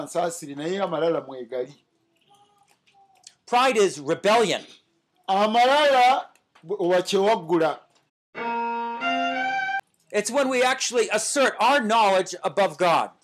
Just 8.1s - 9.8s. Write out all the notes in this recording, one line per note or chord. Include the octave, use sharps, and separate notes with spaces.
A#3
C4 F5
G5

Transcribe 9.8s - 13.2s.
It's when we actually assert our knowledge above God.